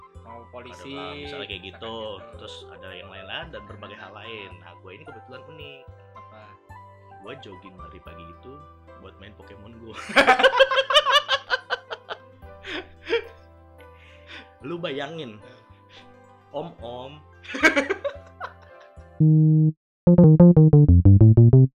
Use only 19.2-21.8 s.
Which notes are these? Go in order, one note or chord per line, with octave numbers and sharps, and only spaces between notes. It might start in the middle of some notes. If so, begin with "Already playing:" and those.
Already playing: D#3
F3
F3
D#3
F3
D#3
D3
F2
G2
A2
A#2
C3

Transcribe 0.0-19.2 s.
mau polisi ada lah, misalnya kayak gitu misalkan terus ada yang lain-lain dan berbagai hal lain. Nah gue ini kebetulan unik. Apa? Gue jogging lari pagi itu buat main Pokemon Go. Lu bayangin. Om om